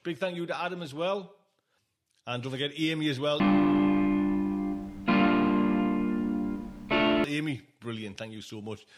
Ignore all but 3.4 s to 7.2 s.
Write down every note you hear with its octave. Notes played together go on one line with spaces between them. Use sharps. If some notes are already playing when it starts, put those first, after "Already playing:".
Already playing: G3 D4 F4
G3 A#3 D4 F4
A3 D4 F4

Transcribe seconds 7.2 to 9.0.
Amy, brilliant. Thank you so much.